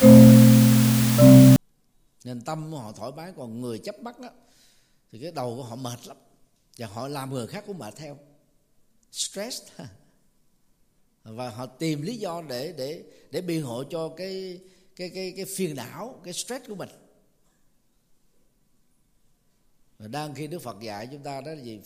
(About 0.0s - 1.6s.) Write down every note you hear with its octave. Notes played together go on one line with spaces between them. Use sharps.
B2 A3 C4 C5
C3 G3 C4 D5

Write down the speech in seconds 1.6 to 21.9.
Nên tâm họ thoải mái, còn người chấp bắt đó thì cái đầu của họ mệt lắm. Và họ làm người khác cũng mệt theo. Stress và họ tìm lý do để để để biện hộ cho cái cái cái cái phiền não, cái stress của mình. Và đang khi Đức Phật dạy chúng ta đó là gì?